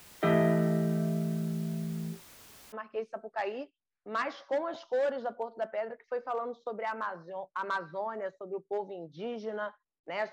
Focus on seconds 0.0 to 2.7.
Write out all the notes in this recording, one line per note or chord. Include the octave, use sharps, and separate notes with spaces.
E3 A3 E4 G4 D#5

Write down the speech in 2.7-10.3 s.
Marquês Sapucaí, mas com as cores da Porto da Pedra, que foi falando sobre a Amazônia, sobre o povo indígena, né,